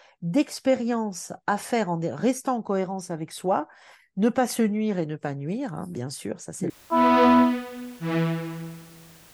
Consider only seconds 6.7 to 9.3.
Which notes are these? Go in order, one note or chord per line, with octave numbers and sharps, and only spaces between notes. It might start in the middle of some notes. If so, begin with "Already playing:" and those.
B3 E4
E3